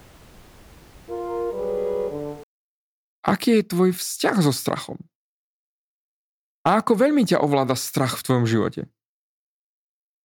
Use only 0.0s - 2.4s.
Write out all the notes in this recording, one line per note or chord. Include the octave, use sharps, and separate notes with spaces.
F4 A#4
F#3 G3 G#4 B4
D3